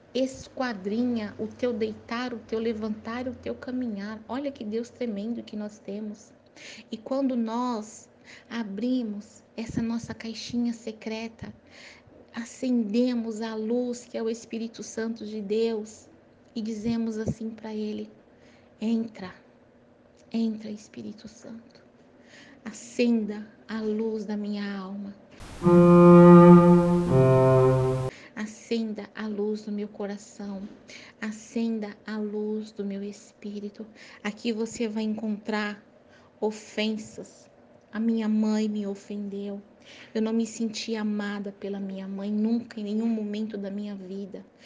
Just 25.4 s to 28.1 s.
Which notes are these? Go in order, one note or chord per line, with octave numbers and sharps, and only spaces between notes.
F3
C3